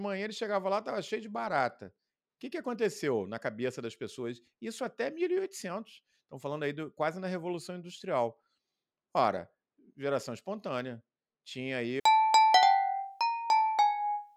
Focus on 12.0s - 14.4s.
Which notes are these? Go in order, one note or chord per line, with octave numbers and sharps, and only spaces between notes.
A5
A5
F#5
G5
A#5
A5
G#5